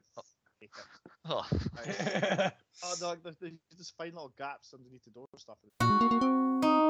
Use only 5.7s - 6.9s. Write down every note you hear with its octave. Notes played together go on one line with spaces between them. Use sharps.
A#2 F#4
G#3
A#3
A#3
C4
D#4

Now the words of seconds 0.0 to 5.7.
it's Oh. hate it. Oh, Oh no, like, there's, there's just find little gaps underneath the door stuff in